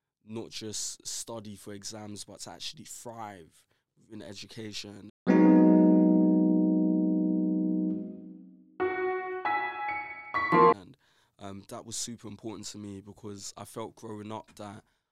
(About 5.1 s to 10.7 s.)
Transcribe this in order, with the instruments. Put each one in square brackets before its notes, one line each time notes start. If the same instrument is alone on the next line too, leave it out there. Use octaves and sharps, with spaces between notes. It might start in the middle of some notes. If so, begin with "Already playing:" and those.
[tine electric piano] F#3 G#3 B3 C4 D#4 F#4
[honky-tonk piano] F#4
G#5 E6 B6
C#7
C#6 B6
[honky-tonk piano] F3 A#3 [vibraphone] C6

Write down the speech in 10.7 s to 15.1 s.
And um, that was super important to me because I felt growing up that